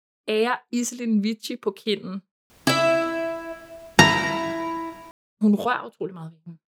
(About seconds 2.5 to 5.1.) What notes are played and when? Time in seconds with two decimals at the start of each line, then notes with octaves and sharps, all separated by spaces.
2.67 E4 E5
3.99 E4 A#5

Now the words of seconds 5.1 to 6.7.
Hun rører utrolig meget ved hende.